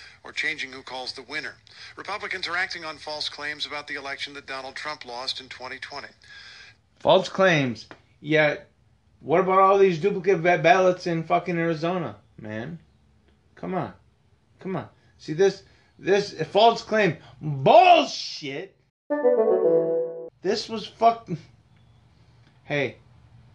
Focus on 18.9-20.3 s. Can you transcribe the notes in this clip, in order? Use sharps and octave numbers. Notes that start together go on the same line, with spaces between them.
D4
B3
A3
F#3
E3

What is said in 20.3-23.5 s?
This was fucking Hey.